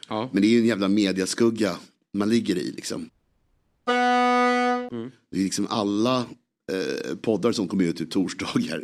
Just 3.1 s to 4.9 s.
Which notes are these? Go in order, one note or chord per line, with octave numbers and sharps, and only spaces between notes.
B3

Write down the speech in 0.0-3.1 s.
Ja. Men det är ju en jävla mediaskugga man ligger i liksom.